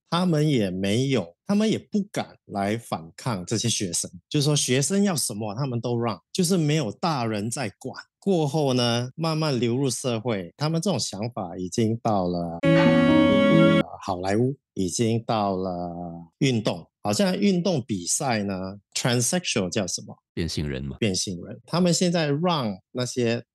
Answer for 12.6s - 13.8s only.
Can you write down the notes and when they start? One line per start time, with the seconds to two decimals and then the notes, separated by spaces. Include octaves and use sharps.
12.63 E3 C#4
12.85 B3
13.08 D#4
13.29 G#3
13.51 E3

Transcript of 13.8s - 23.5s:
好莱坞，已经到了运动，好像运动比赛呢，transsexual 叫什么？变性人嘛？变性人，他们现在让那些。